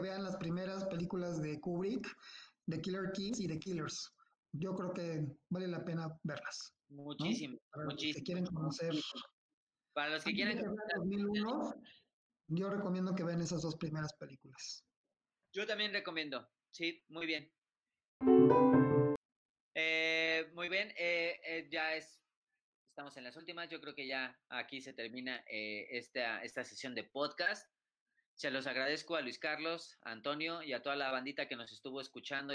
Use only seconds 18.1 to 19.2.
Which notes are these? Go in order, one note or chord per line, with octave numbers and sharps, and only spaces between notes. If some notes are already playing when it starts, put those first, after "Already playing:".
C4
F#4 A4
D3
G4 B4
C4
D3 A4 C5
D3